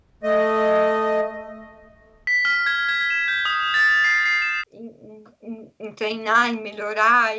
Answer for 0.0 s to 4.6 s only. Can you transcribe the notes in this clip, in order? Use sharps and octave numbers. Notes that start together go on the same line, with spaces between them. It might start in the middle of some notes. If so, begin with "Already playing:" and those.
A3 D#5
B6
F6
G#6
G#6
E7
G6
D#6
A6
C7
C7
E7